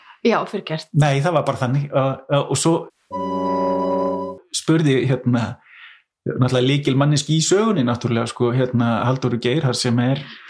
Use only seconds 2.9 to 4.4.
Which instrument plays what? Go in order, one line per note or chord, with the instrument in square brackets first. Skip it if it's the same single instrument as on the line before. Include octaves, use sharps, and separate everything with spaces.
[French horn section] F#2 G3 C#5 [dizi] B5